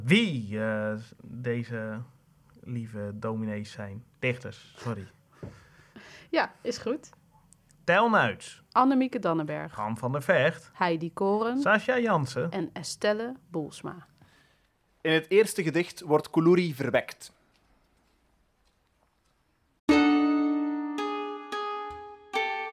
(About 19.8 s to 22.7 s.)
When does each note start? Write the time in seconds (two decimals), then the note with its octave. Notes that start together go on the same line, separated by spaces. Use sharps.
19.89 D4 D#4 A4 F#5
20.98 G#4
21.52 G#4
22.33 G4 A4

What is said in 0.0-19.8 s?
wie deze lieve dominees zijn. Dichters, sorry. Ja, is goed. Tel Nuits, Annemieke Dannenberg, Han van der Vecht, Heidi Koren Sascha Jansen, en Estelle Boelsma. In het eerste gedicht wordt Kuluri verwekt.